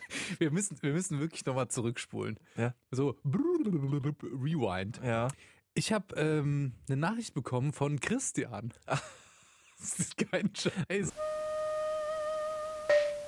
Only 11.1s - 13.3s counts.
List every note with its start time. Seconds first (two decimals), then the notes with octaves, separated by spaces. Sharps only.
11.16 D#5
12.89 D5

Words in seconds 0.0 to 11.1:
Wir müssen, wir müssen wirklich nochmal zurückspulen. ja, So, rewind. ja. Ich habe ähm, eine Nachricht bekommen von Christian. Das ist kein Scheiß.